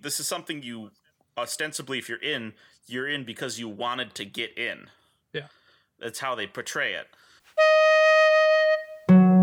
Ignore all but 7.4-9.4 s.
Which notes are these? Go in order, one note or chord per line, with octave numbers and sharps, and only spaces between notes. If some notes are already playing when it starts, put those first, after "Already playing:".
D#5
F#3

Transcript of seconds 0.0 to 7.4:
This is something you ostensibly, if you're in, you're in because you wanted to get in. Yeah. That's how they portray it.